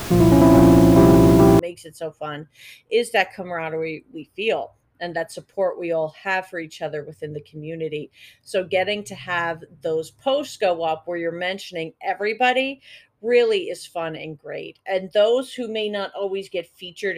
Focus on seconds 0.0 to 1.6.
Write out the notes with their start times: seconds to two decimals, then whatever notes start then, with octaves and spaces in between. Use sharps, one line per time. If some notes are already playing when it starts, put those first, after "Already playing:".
0.10 C2 A#2 F3 F4
0.20 E4
0.32 C#4
0.41 C4 E4
0.53 C2 A#2 F3 C#4 F4
0.96 C2 A#2 F3 E4 G4
1.39 A#2 F3 E4 G4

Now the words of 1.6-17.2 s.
makes it so fun is that camaraderie we feel and that support we all have for each other within the community. So, getting to have those posts go up where you're mentioning everybody really is fun and great. And those who may not always get featured